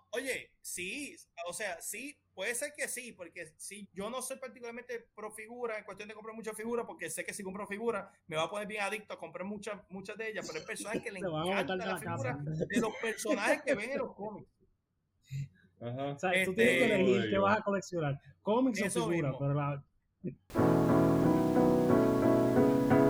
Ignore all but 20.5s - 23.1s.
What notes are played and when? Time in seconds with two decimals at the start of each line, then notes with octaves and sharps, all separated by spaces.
20.55 E2 B2 A3 C#4 E4
20.88 E2 B2 A3 C#4 E4
21.22 D#3 F#3 B3 E4
21.55 D#3 F#3 B3 E4
21.89 B2 A3 C#4 E4
22.22 B2 A3 C#4 E4
22.55 C#3 G#3 B3 E4
22.90 C#3 G#3 B3 E4